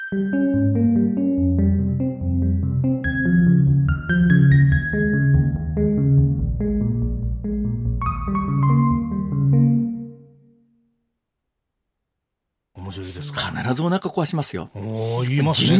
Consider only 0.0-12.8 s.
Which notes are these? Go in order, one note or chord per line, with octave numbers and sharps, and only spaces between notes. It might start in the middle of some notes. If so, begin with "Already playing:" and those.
Already playing: G6
G3
C#4
G#2
A#3
G3
C#4
F2
G3
C3
C4
F2
G3
C3
C4
D#2 G#6
F3
C#3
D#2
D#2 F6
F3 G6
C#3 G#6
D#2 A#6
D#2 G#6
G#3
C#3
D#2
D#2
G#3
C#3
D#2
A#1
G#3
A#2
A#1
A#1
G#3
A#2
A#1
C#6
D#2 D#6
G3
C#6
C#3
C6
A#3
D#2
G3
C#3
A#3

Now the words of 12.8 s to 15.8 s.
面白いですか？必ずお腹壊しますよ。おー言いますね。